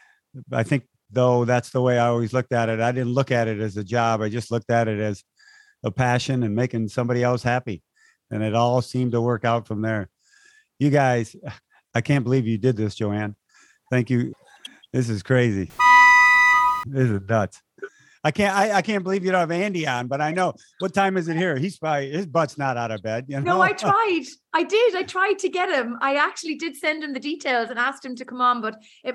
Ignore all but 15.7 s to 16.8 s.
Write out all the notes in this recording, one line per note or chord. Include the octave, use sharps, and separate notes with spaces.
B5 D#6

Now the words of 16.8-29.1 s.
This is nuts. I can't I, I can't believe you don't have Andy on, but I know what time is it here? He's probably his butt's not out of bed. You know? No, I tried. I did. I tried to get him. I actually did send him the details and asked him to come on, but it